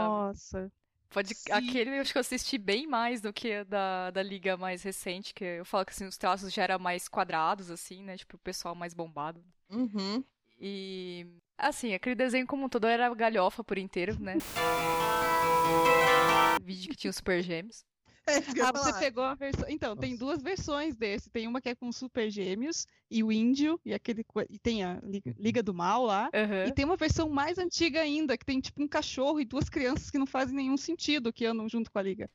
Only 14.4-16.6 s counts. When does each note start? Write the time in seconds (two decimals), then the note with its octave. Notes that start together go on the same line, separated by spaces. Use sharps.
14.56 E3 D5 F5
14.77 E3
15.00 A3
15.21 E4
15.42 E3
15.64 E3
15.85 E3 C5 E5
16.01 G5
16.06 E3 D5 F5
16.28 A3 G4 A#4